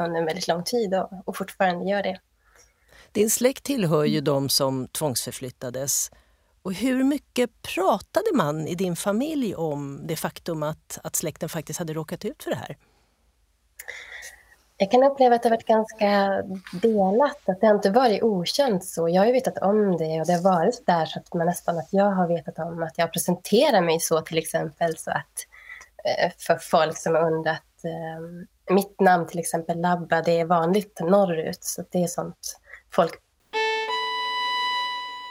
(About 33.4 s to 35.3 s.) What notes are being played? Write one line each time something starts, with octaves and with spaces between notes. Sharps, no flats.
A4
B5